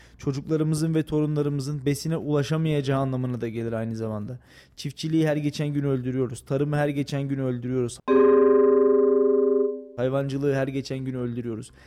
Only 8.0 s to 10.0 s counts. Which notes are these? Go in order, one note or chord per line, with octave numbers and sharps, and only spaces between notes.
C4 G4 G#4 D5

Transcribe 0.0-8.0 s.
çocuklarımızın ve torunlarımızın besine ulaşamayacağı anlamına da gelir aynı zamanda. Çiftçiliği her geçen gün öldürüyoruz. Tarımı her geçen gün öldürüyoruz.